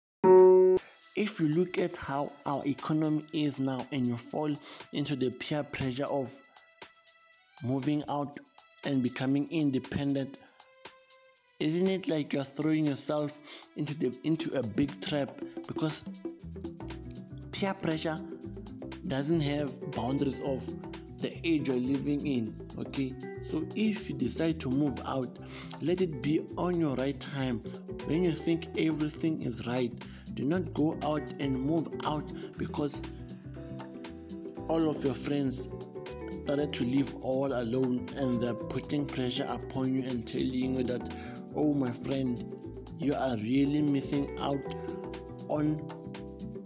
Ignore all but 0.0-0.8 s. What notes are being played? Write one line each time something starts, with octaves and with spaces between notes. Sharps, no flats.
F#3